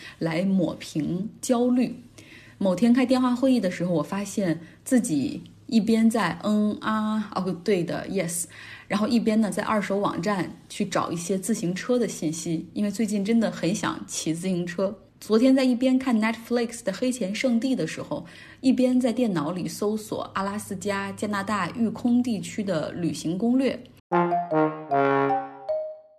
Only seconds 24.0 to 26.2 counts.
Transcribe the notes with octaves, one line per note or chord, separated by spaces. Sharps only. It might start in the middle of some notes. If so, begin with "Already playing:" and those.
F3 G#5
F5
D#3 D#5
C#3 F5
G5
D#5